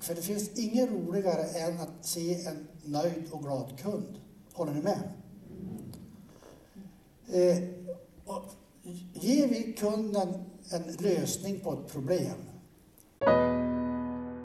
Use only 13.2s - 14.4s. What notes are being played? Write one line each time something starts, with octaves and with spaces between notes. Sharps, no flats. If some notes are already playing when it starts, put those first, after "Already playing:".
C#5
E2 B2 B4 D#5